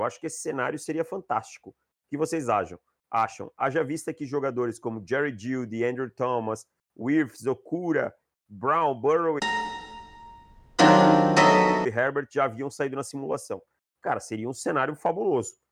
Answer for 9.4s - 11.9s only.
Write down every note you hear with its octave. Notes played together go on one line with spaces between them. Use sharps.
A#5
D#3 F#3 C4 D4 F4 G4
F#3 B3 A4 D#5 E5